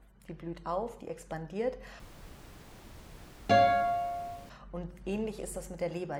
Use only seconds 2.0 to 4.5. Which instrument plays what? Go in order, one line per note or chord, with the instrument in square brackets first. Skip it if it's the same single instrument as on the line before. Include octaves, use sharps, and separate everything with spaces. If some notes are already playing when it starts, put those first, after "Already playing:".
[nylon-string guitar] C#5 F5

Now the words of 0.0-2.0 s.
Die blüht auf, die expandiert